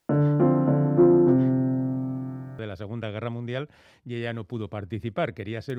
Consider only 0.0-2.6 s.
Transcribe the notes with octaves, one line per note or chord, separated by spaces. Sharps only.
D3
F3 C4 F4
D3
F3 C4 F4
C3